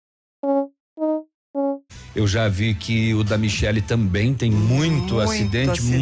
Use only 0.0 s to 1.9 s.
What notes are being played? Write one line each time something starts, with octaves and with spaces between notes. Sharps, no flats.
C#4
D#4
C#4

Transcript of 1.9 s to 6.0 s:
Eu já vi que o da Michele também tem muito, Muito acidente, acidente.